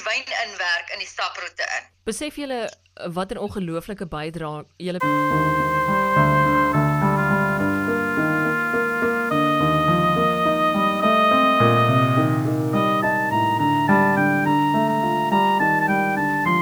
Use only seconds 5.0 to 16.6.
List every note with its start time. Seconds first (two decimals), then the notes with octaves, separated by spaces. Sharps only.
5.02 D3 C5
5.31 D#2
5.60 D#2
5.88 G3
6.16 D2
6.45 D3
6.74 D2 A4
7.02 G3
7.17 F4
7.31 G3
7.59 G2 F4
7.88 A#3
8.17 D#3
8.45 A#3
8.73 A#3
9.02 A#3
9.31 D3 D#5
9.60 D#2
9.88 F3
10.16 A#3
10.45 D#4
10.74 G3
11.02 A3 D#5
11.31 C4
11.60 A#2
11.88 C3
12.17 D#3
12.45 D#3
12.73 G3 D#5
13.02 D#4 A5
13.31 A2 A#5
13.59 D3 A#5
13.88 G3 A5
14.17 D3 G5
14.45 D3 A#5
14.74 A3
14.89 A#5
15.03 F4
15.31 G3 A#5
15.60 D#3 A5
15.81 A5
15.89 G3 G5
16.16 D3 A5
16.46 F3 C6